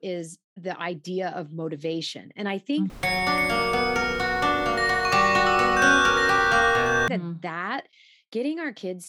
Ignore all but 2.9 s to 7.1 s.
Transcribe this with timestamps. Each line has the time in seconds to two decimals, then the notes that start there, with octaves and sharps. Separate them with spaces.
3.03 F#3 C#7
3.27 D4
3.38 C#7
3.50 A#3
3.73 B3
3.96 A#4
4.20 F#4
4.42 D4
4.66 A#3
4.78 A#6
4.89 F#4
5.05 C#6
5.12 G3 D6
5.35 F#4
5.47 E6
5.59 B3
5.77 G6
5.82 C#4 F#6
6.05 A#4
6.17 A#6
6.29 G4
6.52 A#3 F#6
6.75 B2
6.86 G6